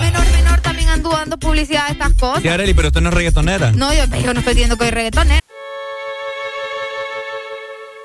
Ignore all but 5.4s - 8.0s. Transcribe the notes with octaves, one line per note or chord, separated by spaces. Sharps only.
A4 C#5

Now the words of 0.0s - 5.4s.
Menor, menor también ando dando publicidad de estas cosas. Sí, Areli, pero usted no es reggaetonera. No, yo, yo no estoy diciendo que soy reggaetonera.